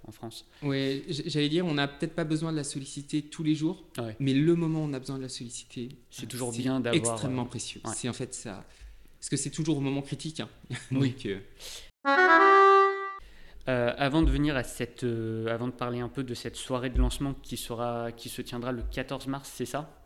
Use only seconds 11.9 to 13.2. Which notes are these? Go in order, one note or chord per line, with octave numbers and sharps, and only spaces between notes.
C#4
F#4
E4
G4